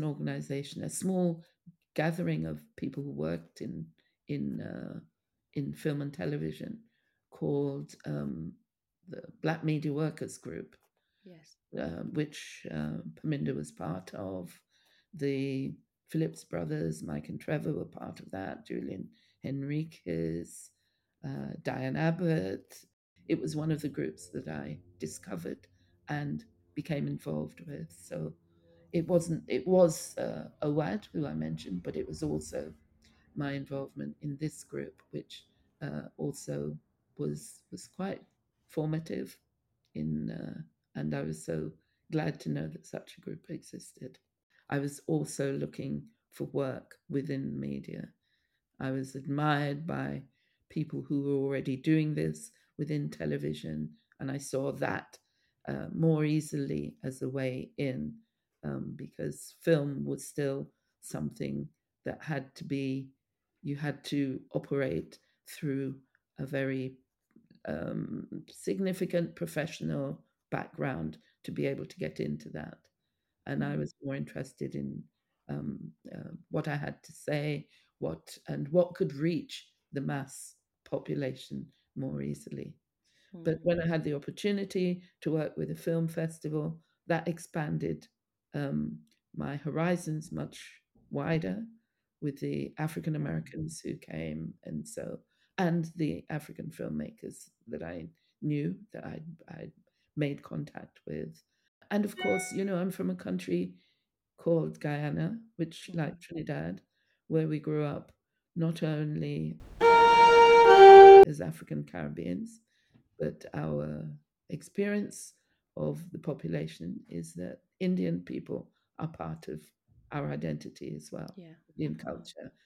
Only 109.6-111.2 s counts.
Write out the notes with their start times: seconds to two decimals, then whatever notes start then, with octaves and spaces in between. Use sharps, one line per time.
109.82 A#4
110.67 G4